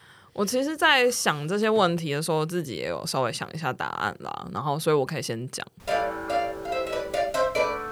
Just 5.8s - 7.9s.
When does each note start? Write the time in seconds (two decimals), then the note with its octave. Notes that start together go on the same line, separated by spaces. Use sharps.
5.88 A2 E3 G3 D5 F5
6.30 D5 F5
6.65 F5
6.72 C5 E5
6.87 E5
6.92 B4 D5
7.14 D5 F5
7.34 C5 E5
7.55 D3 A3 B4 D5